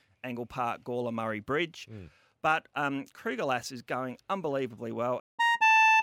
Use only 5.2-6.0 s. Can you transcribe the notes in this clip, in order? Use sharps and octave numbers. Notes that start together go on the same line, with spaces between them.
A#5
A5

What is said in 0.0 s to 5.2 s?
Angle Park, Gawler, Murray Bridge. Mm. But um, Kruger Lass is going unbelievably well.